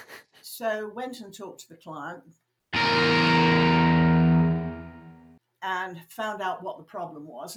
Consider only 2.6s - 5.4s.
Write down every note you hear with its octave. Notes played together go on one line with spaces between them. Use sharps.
E2 A#4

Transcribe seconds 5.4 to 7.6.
and found out what the problem was.